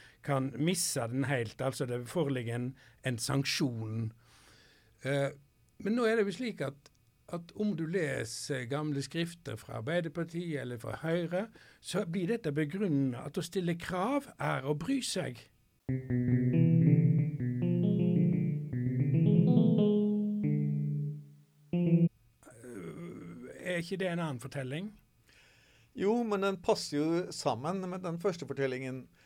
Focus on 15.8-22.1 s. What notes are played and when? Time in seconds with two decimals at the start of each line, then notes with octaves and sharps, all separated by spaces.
15.89 C3
16.10 B2
16.28 B2
16.32 C3
16.53 E3
16.81 C3
16.87 D3
17.19 D3
17.40 B2
17.62 F3
17.83 G#3
17.99 F3
18.16 D3
18.33 D3
18.73 B2
18.86 C3
19.00 D3
19.14 E3
19.26 G#3
19.35 F3
19.47 B3
19.57 A3
19.78 G#3
20.44 D3
21.73 F3
21.86 E3